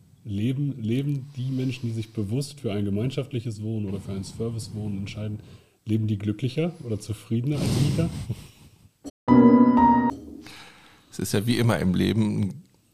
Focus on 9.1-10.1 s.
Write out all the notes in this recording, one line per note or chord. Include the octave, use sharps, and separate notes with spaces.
B2 A#3 C#4 B5
A#5